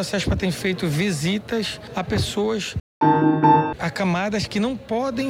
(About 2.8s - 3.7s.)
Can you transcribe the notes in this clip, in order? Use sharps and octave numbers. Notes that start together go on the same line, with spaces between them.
D#3 A5
D#3
D#3 A5